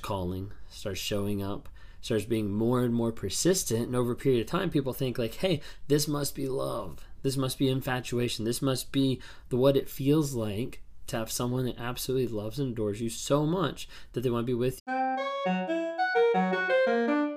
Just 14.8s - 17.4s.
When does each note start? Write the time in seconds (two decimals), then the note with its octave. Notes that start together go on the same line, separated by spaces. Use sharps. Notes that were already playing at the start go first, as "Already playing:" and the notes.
14.88 C4
15.17 C#5
15.46 F#3
15.68 E4
15.98 F#5
16.15 A#4
16.34 F#3
16.53 F#4
16.70 C5
16.87 A#3
17.08 D4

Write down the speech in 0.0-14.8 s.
calling, starts showing up, starts being more and more persistent. And over a period of time, people think, like, hey, this must be love. This must be infatuation. This must be the what it feels like to have someone that absolutely loves and adores you so much that they want to be with